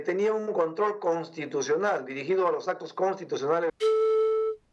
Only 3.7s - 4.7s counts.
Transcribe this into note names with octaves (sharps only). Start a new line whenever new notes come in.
A4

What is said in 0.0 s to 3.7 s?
tenía un control constitucional dirigido a los actos constitucionales